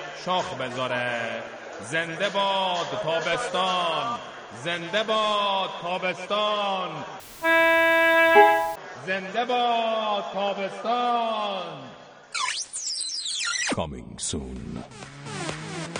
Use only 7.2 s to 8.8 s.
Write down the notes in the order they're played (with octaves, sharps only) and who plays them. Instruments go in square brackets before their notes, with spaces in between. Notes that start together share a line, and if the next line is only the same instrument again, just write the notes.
[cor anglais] E4
[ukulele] G#4